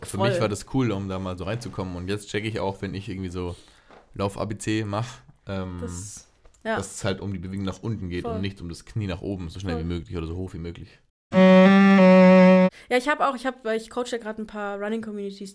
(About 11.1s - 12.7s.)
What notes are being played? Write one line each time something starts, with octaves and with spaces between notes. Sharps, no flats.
F#3
G3
F#3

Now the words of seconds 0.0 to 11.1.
Für voll. mich war das cool, um da mal so reinzukommen. Und jetzt checke ich auch, wenn ich irgendwie so Lauf-ABC mache, ähm, das, ja. dass es halt um die Bewegung nach unten geht Voll. und nicht um das Knie nach oben, so schnell Voll. wie möglich oder so hoch wie möglich.